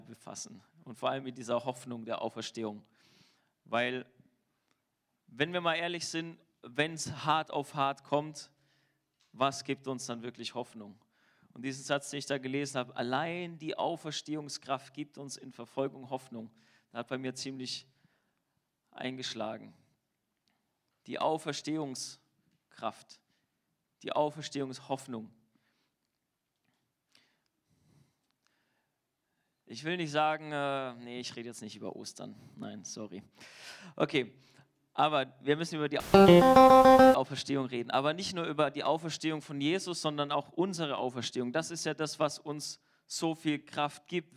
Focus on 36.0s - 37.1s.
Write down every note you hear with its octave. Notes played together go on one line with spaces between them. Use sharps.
G3
F3
C4
C4
C4
C4
C4